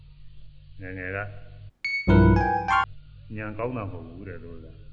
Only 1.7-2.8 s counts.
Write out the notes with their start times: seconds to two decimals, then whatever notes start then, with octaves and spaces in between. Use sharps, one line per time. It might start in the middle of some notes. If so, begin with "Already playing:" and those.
1.85 C#7
2.07 B1 G2 F3 E4 A#4 B4
2.36 G5 G#5
2.68 G5 A5 C6 C#6 F6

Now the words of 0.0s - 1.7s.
ငယ်ငယ်က